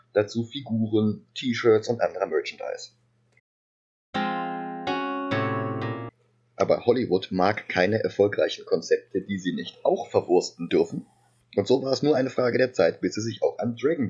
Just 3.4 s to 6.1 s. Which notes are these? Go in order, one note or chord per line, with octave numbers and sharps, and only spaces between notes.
F3 G#3 C4 F4
C#4 F#4
A2 C3 E4 C#5
A#2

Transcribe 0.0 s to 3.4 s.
dazu Figuren, T-Shirts und anderer Merchandise.